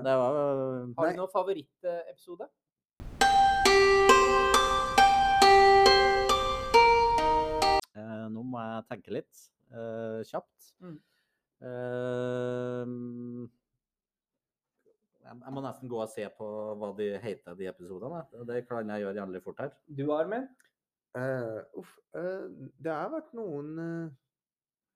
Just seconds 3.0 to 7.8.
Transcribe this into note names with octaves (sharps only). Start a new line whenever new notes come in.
G5
G4
C5
D6
G5
G4
C5
D6
A#4
D#4
G4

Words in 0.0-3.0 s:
Det var Har du noen favorittepisode?